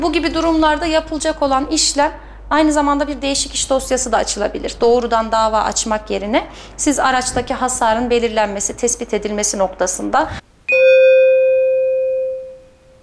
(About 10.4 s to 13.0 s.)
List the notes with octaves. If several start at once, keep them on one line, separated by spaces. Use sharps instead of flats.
C5 D#7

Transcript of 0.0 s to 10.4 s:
bu gibi durumlarda yapılacak olan işlem Aynı zamanda bir değişik iş dosyası da açılabilir. Doğrudan dava açmak yerine siz araçtaki hasarın belirlenmesi, tespit edilmesi noktasında